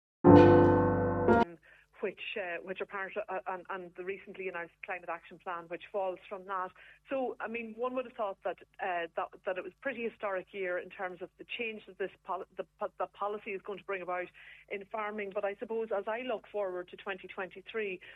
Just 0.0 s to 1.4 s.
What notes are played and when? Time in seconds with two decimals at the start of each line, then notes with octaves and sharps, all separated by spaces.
0.24 G1 G2 D3 F3 C4
1.28 A#3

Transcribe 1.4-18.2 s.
Which uh, which are part of, uh, the recently announced climate action plan, which falls from that. So, I mean, one would have thought that uh, that, that it was a pretty historic year in terms of the change that this pol- the, the policy is going to bring about in farming. But I suppose as I look forward to 2023,